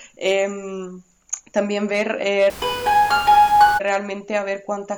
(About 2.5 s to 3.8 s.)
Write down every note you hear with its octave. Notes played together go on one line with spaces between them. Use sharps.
B4
G#5
F6
G#5
F#6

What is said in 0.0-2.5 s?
em, también ver eh,